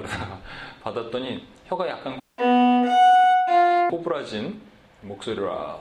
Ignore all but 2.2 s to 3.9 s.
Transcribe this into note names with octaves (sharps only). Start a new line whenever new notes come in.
B3
F#5
F4